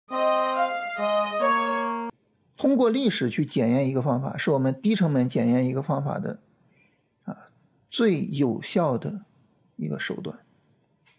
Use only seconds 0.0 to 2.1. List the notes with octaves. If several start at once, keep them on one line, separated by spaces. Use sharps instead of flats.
C4 D#5
F5
G#3 D#5
A#3 C#5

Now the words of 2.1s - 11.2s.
通过历史去检验一个方法，是我们低成本检验一个方法的啊最有效的一个手段。